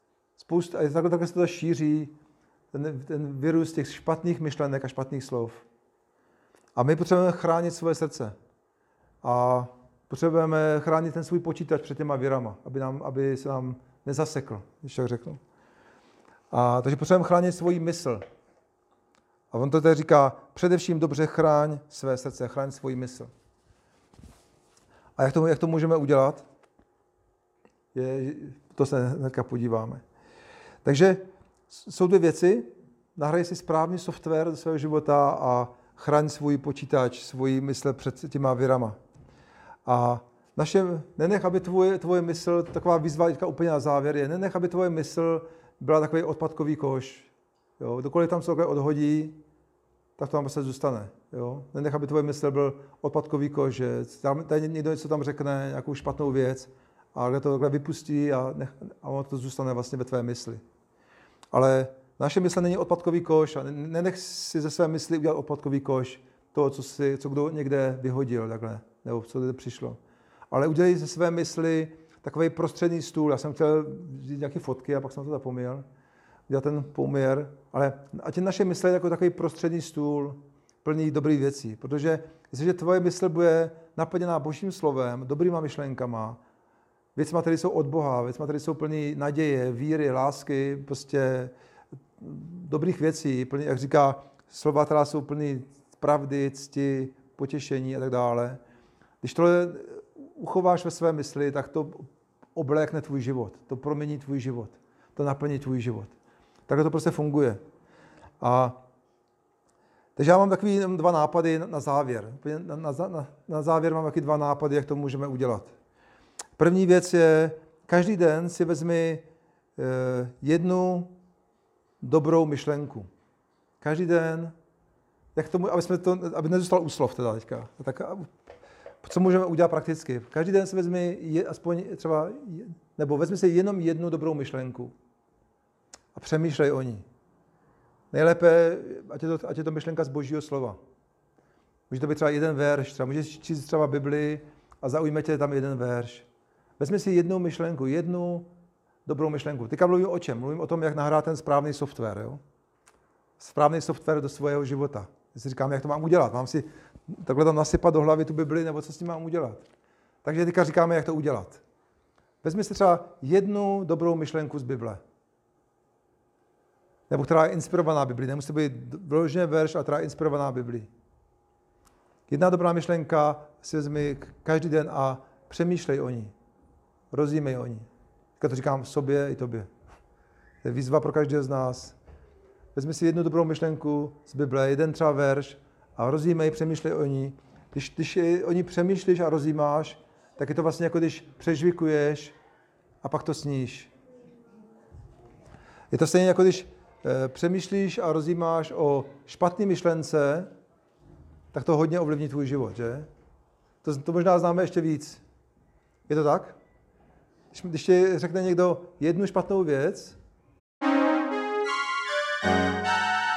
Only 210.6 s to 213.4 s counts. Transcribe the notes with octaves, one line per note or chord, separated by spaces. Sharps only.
C4 C#4 D#4
G#4
C6 C#6 F6 B6
D5 F#6 G#6 A6
F#2 G#3 F#5 G6 A#6
F#5 A5 A#5 E6 F#6 G6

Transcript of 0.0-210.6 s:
Spousta, a takhle, takhle se to šíří, ten, ten virus těch špatných myšlenek a špatných slov. A my potřebujeme chránit svoje srdce. A potřebujeme chránit ten svůj počítač před těma virama, aby, nám, aby se nám nezasekl, když tak řeknu. A, takže potřebujeme chránit svoji mysl. A on to tady říká, především dobře chráň své srdce, chráň svoji mysl. A jak to, jak to můžeme udělat? Je, to se hnedka podíváme. Takže jsou dvě věci. Nahraj si správný software do svého života a chraň svůj počítač, svoji mysl před těma virama. A naše, nenech, aby tvoje, tvoje mysl, taková výzva úplně na závěr je, nenech, aby tvoje mysl byla takový odpadkový koš. Jo? Dokoliv tam takhle odhodí, tak to tam prostě zůstane. Jo? Nenech, aby tvoje mysl byl odpadkový koš, že tam, tady někdo něco tam řekne, nějakou špatnou věc, a kde to takhle vypustí a, nech, a ono to zůstane vlastně ve tvé mysli. Ale naše mysl není odpadkový koš a nenech si ze své mysli udělat odpadkový koš, to, co, si, co kdo někde vyhodil takhle, nebo co kde přišlo. Ale udělej ze své mysli takový prostřední stůl. Já jsem chtěl vzít nějaké fotky a pak jsem to zapomněl. Udělat ten poměr. Ale ať je naše mysl jako takový prostřední stůl, plný dobrých věcí. Protože jestliže tvoje mysl bude naplněná božím slovem, dobrýma myšlenkama, věcma, které jsou od Boha, věcma, které jsou plný naděje, víry, lásky, prostě dobrých věcí, plný, jak říká, slova, která jsou plný pravdy, cti, potěšení a tak dále. Když tohle uchováš ve své mysli, tak to oblékne tvůj život, to promění tvůj život, to naplní tvůj život. Takhle to prostě funguje. A takže já mám takový dva nápady na závěr. Na, na, na, na závěr mám taky dva nápady, jak to můžeme udělat. První věc je, každý den si vezmi eh, jednu dobrou myšlenku. Každý den, jak tomu, aby, jsme to, aby nezůstal u slov teda teďka. Tak co můžeme udělat prakticky? Každý den si vezmi je, aspoň třeba, nebo vezmi si jenom jednu dobrou myšlenku a přemýšlej o ní. Nejlépe, ať je to, ať je to myšlenka z božího slova. Může to být třeba jeden verš, třeba můžeš číst třeba Bibli a zaujme tě tam jeden verš. Vezmi si jednu myšlenku, jednu dobrou myšlenku. Teďka mluvím o čem? Mluvím o tom, jak nahrát ten správný software. Jo? Správný software do svého života. Já si říkám, jak to mám udělat. Mám si takhle tam nasypat do hlavy tu Bibli, nebo co s tím mám udělat. Takže teďka říkáme, jak to udělat. Vezmi si třeba jednu dobrou myšlenku z Bible. Nebo která je inspirovaná Biblí. Nemusí být vloženě verš, ale která je inspirovaná Biblí. Jedna dobrá myšlenka si vezmi každý den a přemýšlej o ní. Rozjímej o ní. Teďka to říkám sobě i tobě. To je výzva pro každého z nás. Vezmi si jednu dobrou myšlenku z Bible, jeden třeba verš a rozjímej, přemýšlej o ní. Když, když o ní přemýšlíš a rozjímáš, tak je to vlastně jako když přežvikuješ a pak to sníš. Je to stejně jako když přemýšlíš a rozjímáš o špatné myšlence, tak to hodně ovlivní tvůj život, že? To, to možná známe ještě víc. Je to tak? Když, když ti řekne někdo jednu špatnou věc,